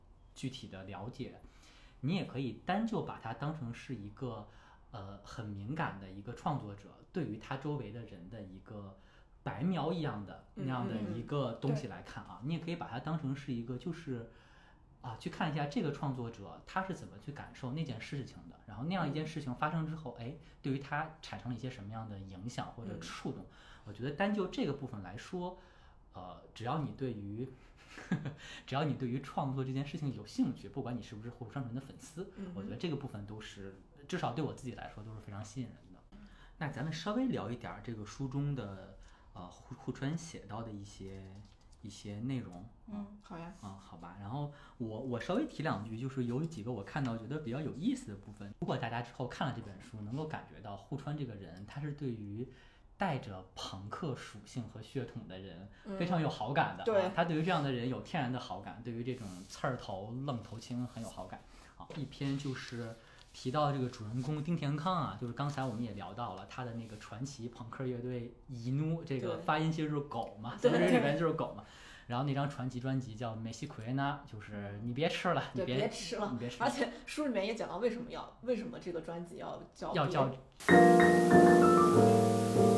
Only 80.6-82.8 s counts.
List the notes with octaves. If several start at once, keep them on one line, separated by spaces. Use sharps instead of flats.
G2 F3 A#3 A#6
A#6
G2 F3 A#3 A6
A6
E6
D6
A2 G3 A#3
A2 G3 A#3